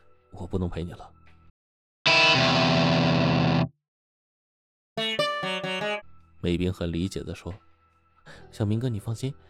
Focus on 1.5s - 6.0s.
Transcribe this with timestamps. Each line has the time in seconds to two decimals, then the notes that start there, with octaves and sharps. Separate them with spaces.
2.07 D#3 E4
2.34 E2 C3
4.97 A3
5.19 D5
5.43 F#3
5.64 F#3
5.81 G#3